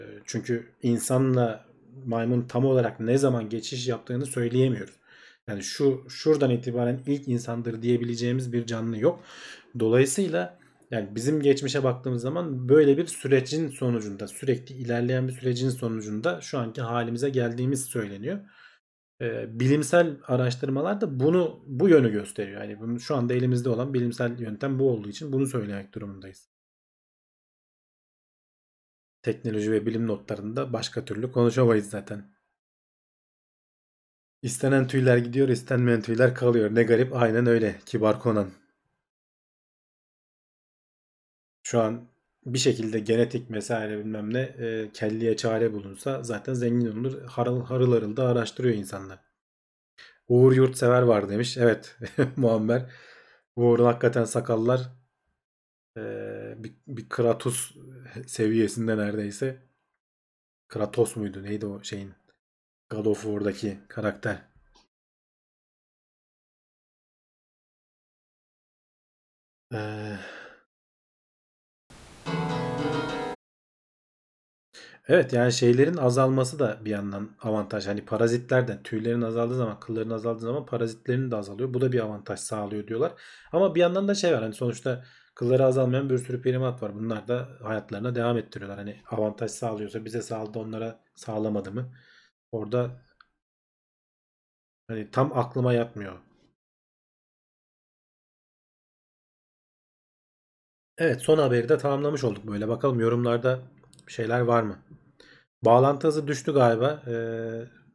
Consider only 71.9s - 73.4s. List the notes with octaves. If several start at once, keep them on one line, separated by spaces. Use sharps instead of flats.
E2 D3 F#3 C#4 D4 E4
B2 G#4 B4
D3 D#3 G3
C#3 G3 D#4 A#4 D#5 C6
G3 B3 C4 G#4 C5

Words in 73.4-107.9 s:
Evet yani şeylerin azalması da bir yandan avantaj. Hani parazitlerden tüylerin azaldığı zaman, kılların azaldığı zaman parazitlerin de azalıyor. Bu da bir avantaj sağlıyor diyorlar. Ama bir yandan da şey var hani sonuçta kılları azalmayan bir sürü primat var. Bunlar da hayatlarına devam ettiriyorlar. Hani avantaj sağlıyorsa bize sağladı onlara sağlamadı mı? Orada hani tam aklıma yatmıyor. Evet son haberi de tamamlamış olduk böyle. Bakalım yorumlarda şeyler var mı? Bağlantı hızı düştü galiba. Ee,